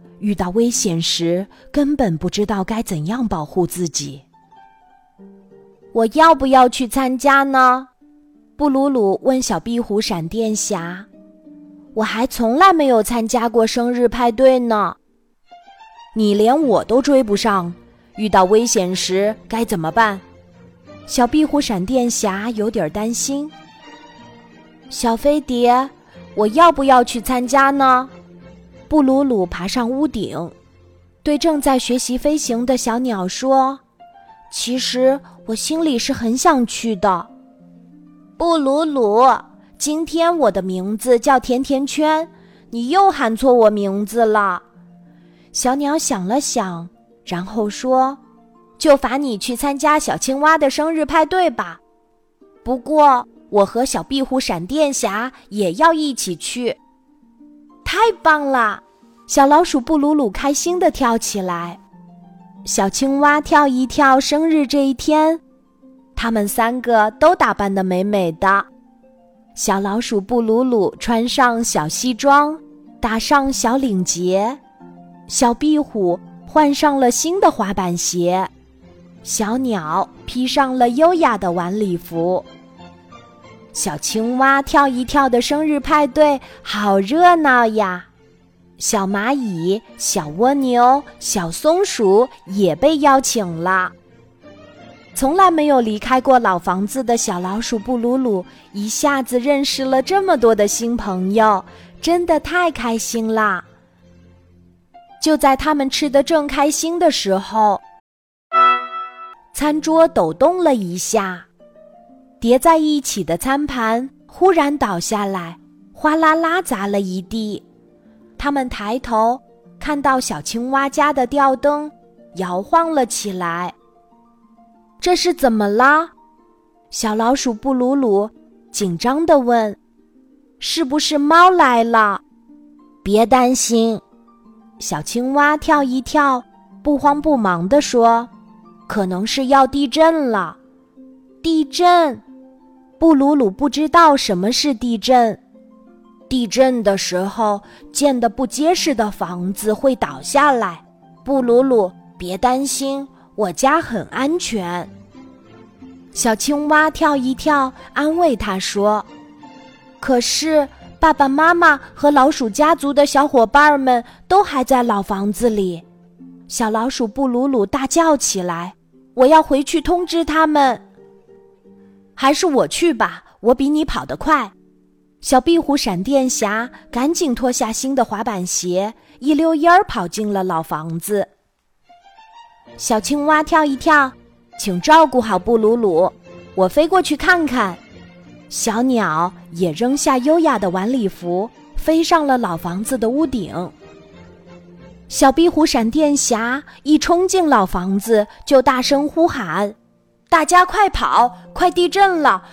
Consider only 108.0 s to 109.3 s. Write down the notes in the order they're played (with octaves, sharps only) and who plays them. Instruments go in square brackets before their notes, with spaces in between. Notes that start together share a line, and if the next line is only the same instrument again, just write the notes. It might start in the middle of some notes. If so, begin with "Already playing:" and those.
[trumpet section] B3 F#4 E5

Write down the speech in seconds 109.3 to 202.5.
餐桌抖动了一下，叠在一起的餐盘。忽然倒下来，哗啦啦砸了一地。他们抬头看到小青蛙家的吊灯摇晃了起来。这是怎么了？小老鼠布鲁鲁紧张地问：“是不是猫来了？”别担心，小青蛙跳一跳，不慌不忙地说：“可能是要地震了。”地震。布鲁鲁不知道什么是地震。地震的时候，建的不结实的房子会倒下来。布鲁鲁，别担心，我家很安全。小青蛙跳一跳，安慰他说：“可是爸爸妈妈和老鼠家族的小伙伴们都还在老房子里。”小老鼠布鲁鲁大叫起来：“我要回去通知他们！”还是我去吧，我比你跑得快。小壁虎闪电侠赶紧脱下新的滑板鞋，一溜烟儿跑进了老房子。小青蛙跳一跳，请照顾好布鲁鲁，我飞过去看看。小鸟也扔下优雅的晚礼服，飞上了老房子的屋顶。小壁虎闪电侠一冲进老房子，就大声呼喊。大家快跑！快地震了！